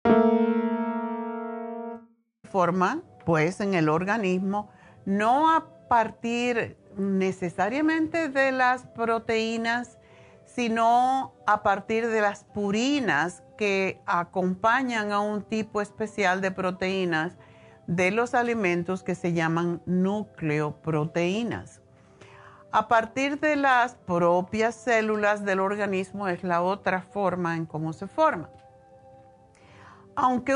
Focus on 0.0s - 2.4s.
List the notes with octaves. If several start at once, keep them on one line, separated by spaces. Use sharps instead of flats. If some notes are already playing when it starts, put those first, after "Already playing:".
A3 A#3